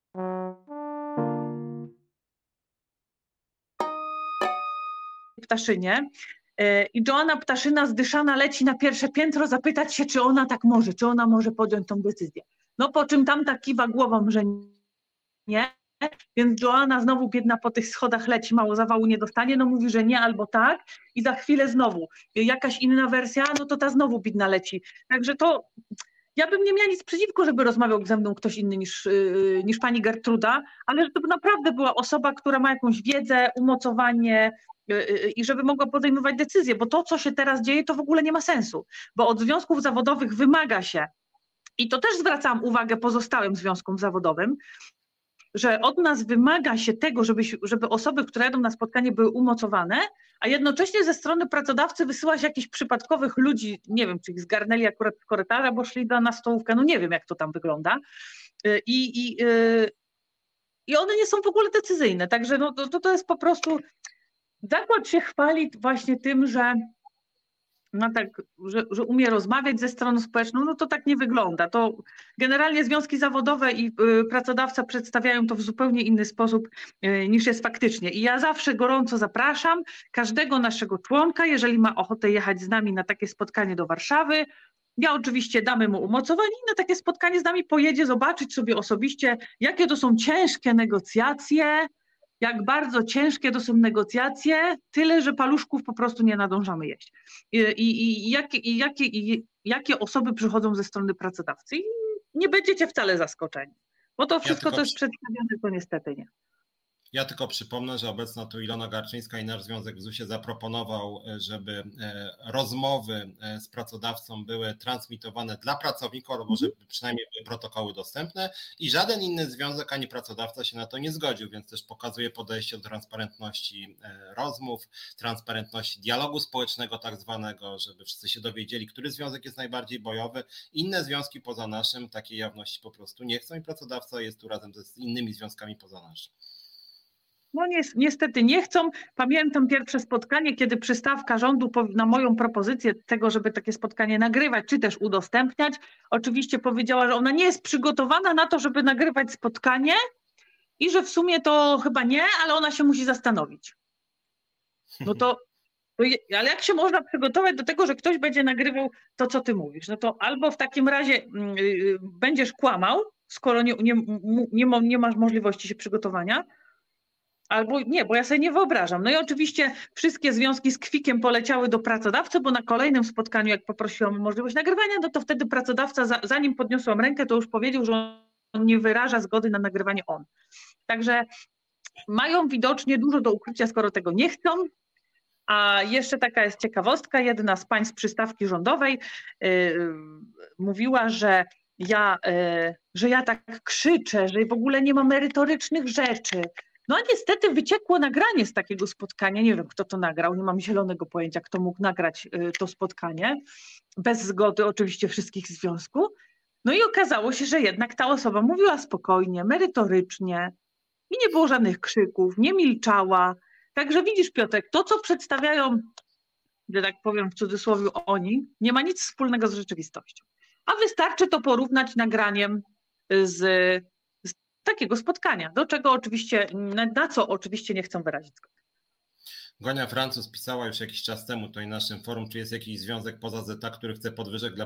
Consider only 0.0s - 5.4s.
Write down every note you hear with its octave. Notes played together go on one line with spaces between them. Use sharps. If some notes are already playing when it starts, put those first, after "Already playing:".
F#3
D4
D3 A#3 F4
D#4 D#6
D5 E5 F#5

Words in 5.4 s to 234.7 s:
Ptaszynie. I Joanna Ptaszyna zdyszana leci na pierwsze piętro zapytać się, czy ona tak może, czy ona może podjąć tą decyzję. No po czym tamta kiwa głową, że nie, więc Joanna znowu biedna po tych schodach leci, mało zawału nie dostanie, no mówi, że nie albo tak i za chwilę znowu jakaś inna wersja, no to ta znowu biedna leci. Także to ja bym nie miała nic przeciwko, żeby rozmawiał ze mną ktoś inny niż, yy, niż pani Gertruda, ale żeby naprawdę była osoba, która ma jakąś wiedzę, umocowanie, yy, yy, i żeby mogła podejmować decyzje, bo to, co się teraz dzieje, to w ogóle nie ma sensu, bo od związków zawodowych wymaga się, i to też zwracam uwagę pozostałym związkom zawodowym, że od nas wymaga się tego, żeby, żeby osoby, które jadą na spotkanie, były umocowane, a jednocześnie ze strony pracodawcy wysyła się jakichś przypadkowych ludzi, nie wiem, czy ich zgarnęli akurat z korytarza, bo szli na stołówkę, no nie wiem, jak to tam wygląda. Y, I, i, y, i one nie są w ogóle decyzyjne, także no, to, to jest po prostu, zakład się chwali właśnie tym, że no tak, że, że umie rozmawiać ze stroną społeczną, no to tak nie wygląda. To generalnie związki zawodowe i y, pracodawca przedstawiają to w zupełnie inny sposób y, niż jest faktycznie. I ja zawsze gorąco zapraszam każdego naszego członka, jeżeli ma ochotę jechać z nami na takie spotkanie do Warszawy, ja oczywiście damy mu umocowanie i na takie spotkanie z nami pojedzie zobaczyć sobie osobiście, jakie to są ciężkie negocjacje, jak bardzo ciężkie to są negocjacje, tyle, że paluszków po prostu nie nadążamy jeść. I, i, i, jakie, i, jakie, jakie osoby przychodzą ze strony pracodawcy. I nie będziecie wcale zaskoczeni, bo to wszystko, ja co jest przedstawione, to niestety nie. Ja tylko przypomnę, że obecna tu Ilona Garczyńska i nasz Związek w ZUS-ie zaproponował, e, żeby e, rozmowy e, z pracodawcą były transmitowane dla pracowników, albo żeby przynajmniej były protokoły dostępne i żaden inny związek ani pracodawca się na to nie zgodził, więc też pokazuje podejście do transparentności rozmów, transparentności dialogu społecznego tak zwanego, żeby wszyscy się dowiedzieli, który związek jest najbardziej bojowy. Inne związki poza naszym takiej jawności po prostu nie chcą i pracodawca jest tu razem z innymi związkami poza naszym. No niestety nie chcą. Pamiętam pierwsze spotkanie, kiedy przystawka rządu na moją propozycję tego, żeby takie spotkanie nagrywać, czy też udostępniać, oczywiście powiedziała, że ona nie jest przygotowana na to, żeby nagrywać spotkanie i że w sumie to chyba nie, ale ona się musi zastanowić. No to, ale jak się można przygotować do tego, że ktoś będzie nagrywał to, co ty mówisz? No to albo w takim razie yy, będziesz kłamał, skoro nie, nie, nie, nie masz możliwości się przygotowania, Albo nie, bo ja sobie nie wyobrażam. No i oczywiście wszystkie związki z kwikiem poleciały do pracodawcy, bo na kolejnym spotkaniu, jak poprosiłam o możliwość nagrywania, no to wtedy pracodawca, zanim podniosłam rękę, to już powiedział, że on nie wyraża zgody na nagrywanie on. Także mają widocznie dużo do ukrycia, skoro tego nie chcą. A jeszcze taka jest ciekawostka, jedna z pań z przystawki rządowej yy, mówiła, że ja, yy, że ja tak krzyczę, że w ogóle nie ma merytorycznych rzeczy, no a niestety wyciekło nagranie z takiego spotkania. Nie wiem, kto to nagrał, nie mam zielonego pojęcia, kto mógł nagrać y, to spotkanie, bez zgody oczywiście wszystkich związków. No i okazało się, że jednak ta osoba mówiła spokojnie, merytorycznie i nie było żadnych krzyków, nie milczała. Także widzisz, Piotrek, to co przedstawiają, że tak powiem w cudzysłowie oni, nie ma nic wspólnego z rzeczywistością. A wystarczy to porównać nagraniem z, z takiego spotkania, do czego oczywiście, na, co oczywiście nie chcą wyrazić zgody. Gonia Francuz pisała już jakiś czas temu tutaj naszym forum, czy jest jakiś związek poza ZETA, który chce podwyżek dla